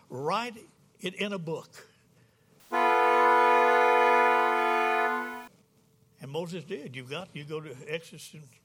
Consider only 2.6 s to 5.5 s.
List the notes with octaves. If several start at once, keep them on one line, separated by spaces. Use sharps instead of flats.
B3 F4 A4 B4